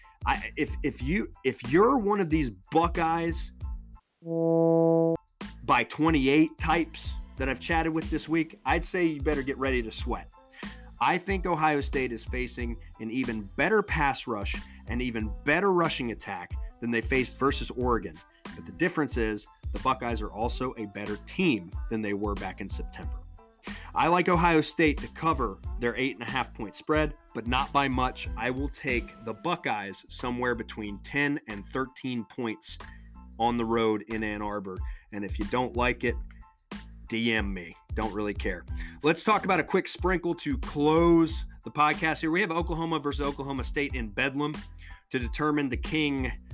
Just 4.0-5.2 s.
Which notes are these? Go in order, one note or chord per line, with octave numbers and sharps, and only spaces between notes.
E3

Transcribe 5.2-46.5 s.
by 28 types that I've chatted with this week, I'd say you better get ready to sweat. I think Ohio State is facing an even better pass rush and even better rushing attack than they faced versus Oregon. But the difference is the Buckeyes are also a better team than they were back in September. I like Ohio State to cover their eight and a half point spread, but not by much. I will take the Buckeyes somewhere between 10 and 13 points on the road in Ann Arbor. And if you don't like it, DM me. Don't really care. Let's talk about a quick sprinkle to close the podcast here. We have Oklahoma versus Oklahoma State in Bedlam to determine the king